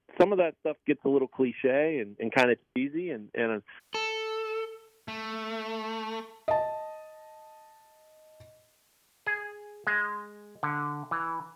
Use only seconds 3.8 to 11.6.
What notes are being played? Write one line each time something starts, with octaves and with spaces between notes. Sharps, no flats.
A4
A3
D#5 A5
G#4
G#3
D3
E3